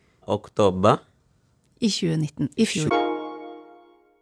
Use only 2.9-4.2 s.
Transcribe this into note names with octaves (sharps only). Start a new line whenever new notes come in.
D#4 F4 G#4 A#4 F5 C#6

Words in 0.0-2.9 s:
oktober. I 2019. I fjor.